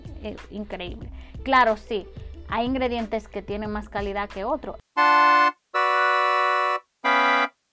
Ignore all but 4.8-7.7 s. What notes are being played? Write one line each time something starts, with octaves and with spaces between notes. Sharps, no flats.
D4 F4 F#5 A5 C6
F#4 B4 D5 E6
B3 C#4 E5 F5 G5 B5